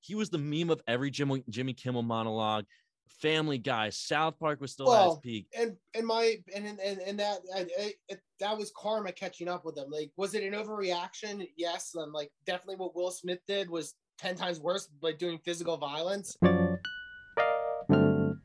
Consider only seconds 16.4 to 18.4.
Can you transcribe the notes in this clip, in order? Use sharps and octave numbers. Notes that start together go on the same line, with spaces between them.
F#2 F3 F#3 C#5 D5 A6
F#6
A#4 D5 D#5 F5
G2 D3 F#3 A3 C4 F6